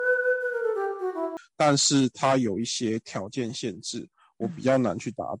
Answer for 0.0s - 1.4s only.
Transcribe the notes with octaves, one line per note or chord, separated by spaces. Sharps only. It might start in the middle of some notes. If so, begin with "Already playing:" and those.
Already playing: B4
B4
A#4
A4
G4
F#4
E4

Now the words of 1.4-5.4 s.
但是它有一些条件限制，我比较难去达